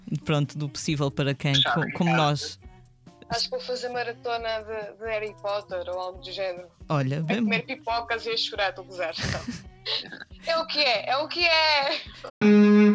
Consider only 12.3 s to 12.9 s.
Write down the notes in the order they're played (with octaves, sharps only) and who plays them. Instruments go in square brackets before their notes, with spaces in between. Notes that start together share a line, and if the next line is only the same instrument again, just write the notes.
[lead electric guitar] G#3